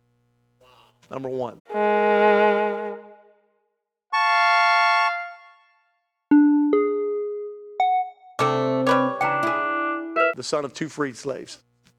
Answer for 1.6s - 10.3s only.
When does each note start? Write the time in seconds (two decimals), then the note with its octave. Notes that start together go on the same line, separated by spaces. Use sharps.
1.72 G#3 A#4
4.13 F5 A5 C#6
6.31 D4
6.73 G#4
7.80 F#5
8.39 C3 A3 C4 D4 A4 D6
8.87 G3 B4 C#5 D6
9.21 C#3 E3 D4 G5 A#5
9.43 E4 G#4
10.16 A#4 B4 E5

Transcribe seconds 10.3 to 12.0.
the son of two freed slaves.